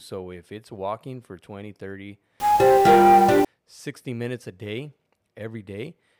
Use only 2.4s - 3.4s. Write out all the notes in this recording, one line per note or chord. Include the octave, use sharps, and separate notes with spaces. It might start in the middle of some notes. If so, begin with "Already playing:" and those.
G#5
G3 C5
G3 F4 A#4 G5
D4 G4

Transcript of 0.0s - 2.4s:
So if it's walking for 20, 30,